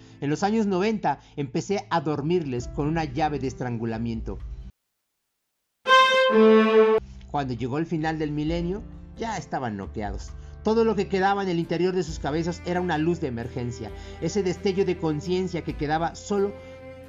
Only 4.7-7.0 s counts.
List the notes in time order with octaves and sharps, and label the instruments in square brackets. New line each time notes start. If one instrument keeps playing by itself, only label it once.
[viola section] C5
A3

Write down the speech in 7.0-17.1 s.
Cuando llegó el final del milenio ya estaban noqueados. Todo lo que quedaba en el interior de sus cabezas era una luz de emergencia, ese destello de conciencia que quedaba solo